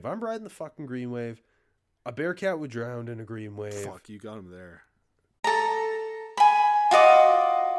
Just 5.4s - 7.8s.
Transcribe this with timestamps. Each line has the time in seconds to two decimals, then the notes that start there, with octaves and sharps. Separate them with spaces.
5.44 A4 A#5
6.37 G#5 B5
6.91 F4 F#4 D#5 D6